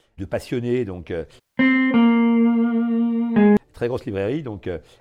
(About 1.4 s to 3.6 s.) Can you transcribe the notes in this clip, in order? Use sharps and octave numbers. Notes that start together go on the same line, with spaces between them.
C4
A#3
G#3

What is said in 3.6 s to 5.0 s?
très grosse librairie, donc,